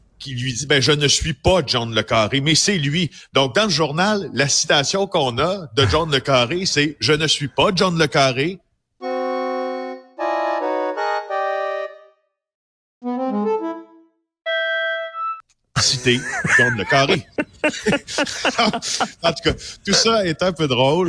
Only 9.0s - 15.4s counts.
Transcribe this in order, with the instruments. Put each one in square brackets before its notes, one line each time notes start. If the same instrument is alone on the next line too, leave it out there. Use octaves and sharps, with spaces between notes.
[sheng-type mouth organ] C4 F#4 C#6
E4 F4 D5 D#5 G#5 A5
D#4 F#4 B4 C#5
G#4 A#4 D#5 A5 C#6 F#6
G4 D5 D#5 G5
[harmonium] B3
C4
G#3
A4
E4
[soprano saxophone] E5 [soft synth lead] G6
[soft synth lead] E6